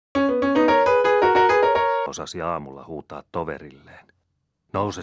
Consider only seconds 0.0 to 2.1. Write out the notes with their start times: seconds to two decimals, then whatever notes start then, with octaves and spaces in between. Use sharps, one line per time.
0.15 C#4
0.29 B3
0.42 C#4
0.55 B3 D#4
0.68 A#4 C#5
0.86 G#4 B4
1.04 G#4 B4
1.22 F#4 A#4
1.35 F#4 A#4
1.49 G#4 B4
1.63 A#4 C#5
1.75 A#4 C#5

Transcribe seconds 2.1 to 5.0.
osasi aamulla huutaa toverilleen. Nouse